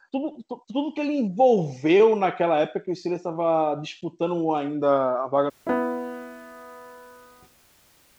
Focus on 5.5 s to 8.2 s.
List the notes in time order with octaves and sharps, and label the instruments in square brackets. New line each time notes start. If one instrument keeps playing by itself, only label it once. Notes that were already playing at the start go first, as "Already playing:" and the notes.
[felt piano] B3 E4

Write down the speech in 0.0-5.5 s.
tudo, tudo que ele envolveu naquela época que o Steelers estava disputando ainda a vaga